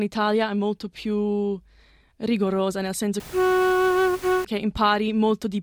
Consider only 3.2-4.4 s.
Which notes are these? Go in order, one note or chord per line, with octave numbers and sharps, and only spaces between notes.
F#4
F#4